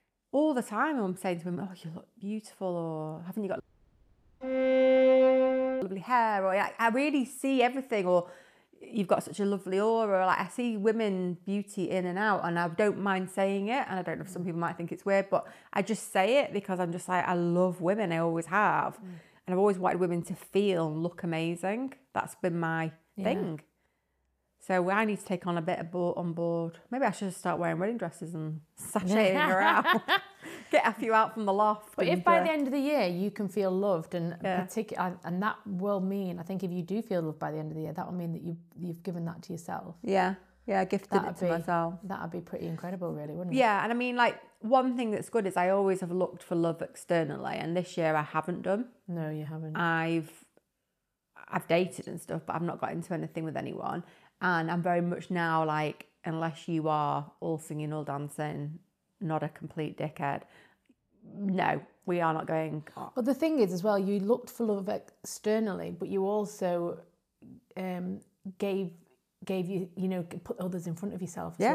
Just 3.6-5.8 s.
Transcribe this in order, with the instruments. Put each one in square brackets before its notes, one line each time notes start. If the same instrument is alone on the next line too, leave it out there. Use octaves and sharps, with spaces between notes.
[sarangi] C4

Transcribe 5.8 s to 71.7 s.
lovely hair?" Or like, I really see everything, or "You've got such a lovely aura." Like I see women beauty in and out, and I don't mind saying it. And I don't know if some people might think it's weird, but I just say it because I'm just like I love women. I always have, Mm. And I've always wanted women to feel and look amazing. That's been my Yeah. thing. So I need to take on a bit of board on board. Maybe I should start wearing wedding dresses and sashaying around. Get a few out from the loft. But if by uh, the end of the year you can feel loved, and Yeah. particular, and that will mean, I think, if you do feel loved by the end of the year, that will mean that you you've given that to yourself. yeah, yeah, I gifted That'd it to be myself. that'd be pretty incredible, really, wouldn't it? Yeah, and I mean, like one thing that's good is I always have looked for love externally, and this year I haven't done. No, you haven't. I've I've dated and stuff, but I've not got into anything with anyone. And I'm very much now like, unless you are all singing, all dancing, not a complete dickhead. No, we are not going. But the thing is, as well, you looked for love externally, but you also um, gave gave you you know put others in front of yourself as Yeah.